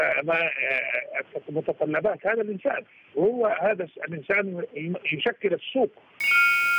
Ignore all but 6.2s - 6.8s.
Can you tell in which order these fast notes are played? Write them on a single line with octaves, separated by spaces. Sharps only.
C#7 F7 D#7 F6